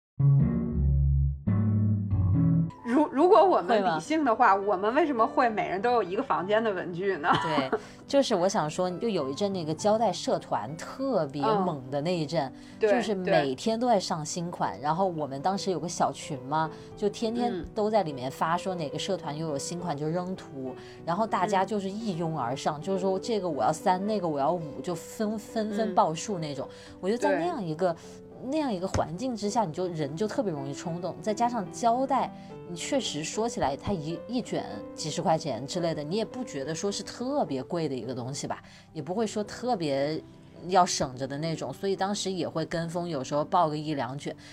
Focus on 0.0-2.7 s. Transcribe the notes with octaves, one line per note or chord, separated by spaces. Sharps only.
C#3
D2 F3 F#3 A#3
C#2
G#2 F#3 A3
A1 F#2
B2 E3 C#4